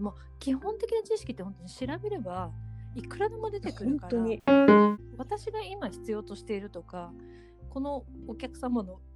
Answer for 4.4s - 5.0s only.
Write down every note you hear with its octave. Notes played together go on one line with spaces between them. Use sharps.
C#4
G#3